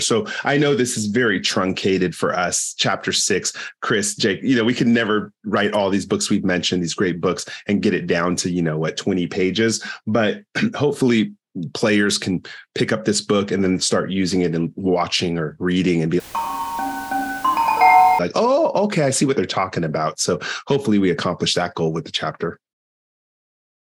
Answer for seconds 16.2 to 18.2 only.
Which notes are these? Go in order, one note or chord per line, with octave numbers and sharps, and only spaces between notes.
A#5 C#6
C#4
C#4
C#4
D#4 C6
A#5
A5
A#4 F#5 A#5